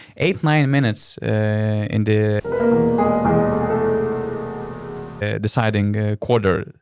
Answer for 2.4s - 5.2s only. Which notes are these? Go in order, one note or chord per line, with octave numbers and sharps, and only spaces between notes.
F1 A#4
B4
A#3 A#4
E2 B2
F1 G#3 G#4
E2 B2 G#3 G#4
F1 A4
G#4
A3 A4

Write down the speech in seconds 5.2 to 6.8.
deciding uh, quarter.